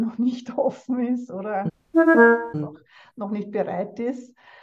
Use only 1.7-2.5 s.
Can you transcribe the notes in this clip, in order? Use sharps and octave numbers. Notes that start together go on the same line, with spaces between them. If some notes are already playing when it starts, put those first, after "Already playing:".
E4
E4
A#3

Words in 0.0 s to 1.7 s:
noch nicht offen ist oder mhm.